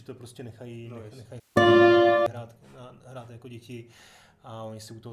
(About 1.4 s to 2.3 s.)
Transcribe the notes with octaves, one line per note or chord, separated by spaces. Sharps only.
F4 D5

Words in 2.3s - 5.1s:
hrát, hrát jako děti a oni si u toho